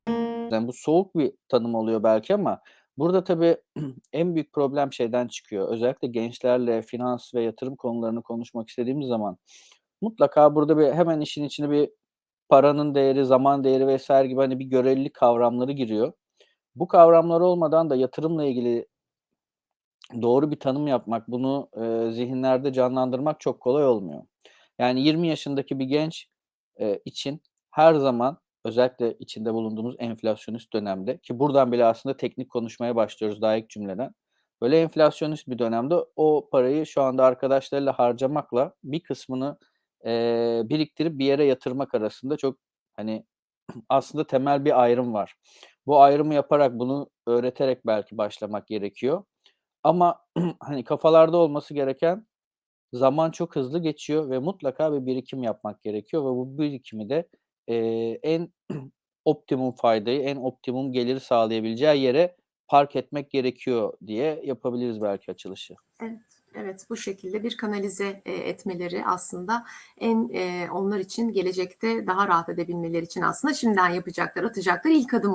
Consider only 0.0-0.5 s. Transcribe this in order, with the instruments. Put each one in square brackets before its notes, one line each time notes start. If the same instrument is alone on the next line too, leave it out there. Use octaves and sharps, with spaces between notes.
[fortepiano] A#3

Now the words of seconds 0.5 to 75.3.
Yani bu soğuk bir tanım oluyor belki ama burada tabii en büyük problem şeyden çıkıyor. Özellikle gençlerle finans ve yatırım konularını konuşmak istediğimiz zaman mutlaka burada bir hemen işin içine bir paranın değeri, zaman değeri vesaire gibi hani bir görelilik kavramları giriyor. Bu kavramlar olmadan da yatırımla ilgili doğru bir tanım yapmak, bunu e, zihinlerde canlandırmak çok kolay olmuyor. Yani 20 yaşındaki bir genç e, için her zaman özellikle içinde bulunduğumuz enflasyonist dönemde ki buradan bile aslında teknik konuşmaya başlıyoruz daha ilk cümleden. Böyle enflasyonist bir dönemde o parayı şu anda arkadaşlarıyla harcamakla bir kısmını e, biriktirip bir yere yatırmak arasında çok hani aslında temel bir ayrım var. Bu ayrımı yaparak bunu öğreterek belki başlamak gerekiyor. Ama hani kafalarda olması gereken zaman çok hızlı geçiyor ve mutlaka bir birikim yapmak gerekiyor ve bu birikimi de e, en optimum faydayı, en optimum geliri sağlayabileceği yere park etmek gerekiyor diye yapabiliriz belki açılışı. Evet. Evet, bu şekilde bir kanalize e, etmeleri aslında en e, onlar için gelecekte daha rahat edebilmeleri için aslında şimdiden yapacaklar, atacaklar ilk adım